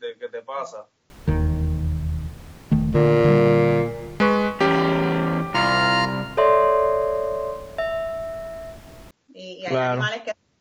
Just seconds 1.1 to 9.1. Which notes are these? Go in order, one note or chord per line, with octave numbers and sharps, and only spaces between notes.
E1 D#2 D#3
E1 D#3 A3
A#2 D3
D3 G3
G#3 B4 C#6
E2 C#4 G4
C2 F4 A#5 F6
A4 C#5 D5 E5 C6
E5